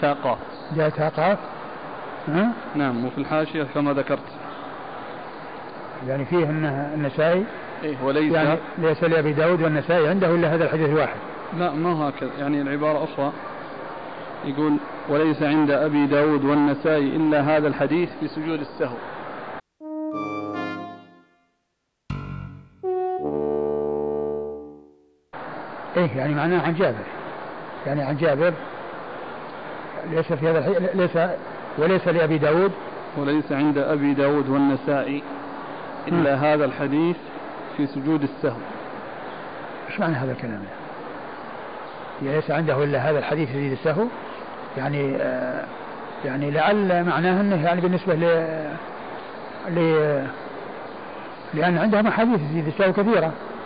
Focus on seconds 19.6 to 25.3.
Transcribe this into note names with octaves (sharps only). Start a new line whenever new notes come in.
D#4
G#2 D3 D6
F2 F4
F#1
F#4
D2